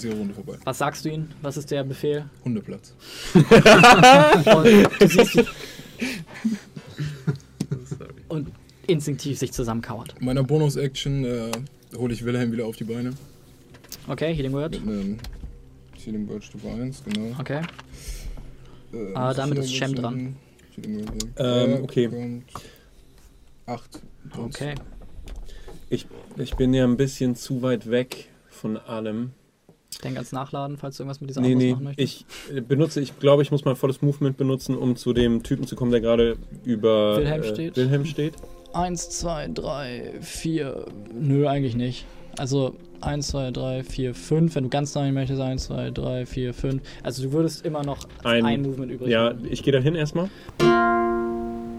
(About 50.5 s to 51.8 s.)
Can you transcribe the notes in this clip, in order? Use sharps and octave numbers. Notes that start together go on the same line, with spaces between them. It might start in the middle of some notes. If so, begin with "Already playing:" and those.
A#3 F4